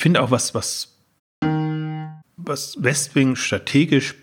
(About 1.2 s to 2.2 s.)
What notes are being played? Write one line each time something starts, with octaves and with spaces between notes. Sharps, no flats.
D#3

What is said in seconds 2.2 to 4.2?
was Westwing strategisch